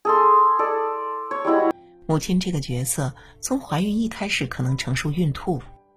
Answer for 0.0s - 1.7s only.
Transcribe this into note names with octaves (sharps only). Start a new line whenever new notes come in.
G#4 A4 C6
A4 D5
C#5
G3 G#3 E4 F#4